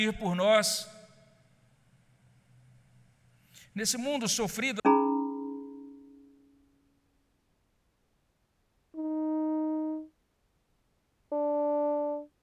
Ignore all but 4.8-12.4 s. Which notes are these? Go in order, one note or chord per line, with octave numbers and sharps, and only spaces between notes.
C#4 D#4 G#4 A#5 B5
D#4
D4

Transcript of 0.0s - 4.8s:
ir por nós? Nesse mundo sofrido,